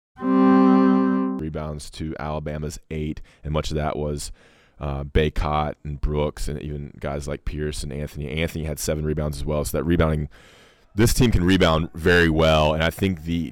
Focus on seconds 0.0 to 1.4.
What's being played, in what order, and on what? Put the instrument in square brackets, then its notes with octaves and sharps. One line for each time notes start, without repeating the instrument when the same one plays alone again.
[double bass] G3 C4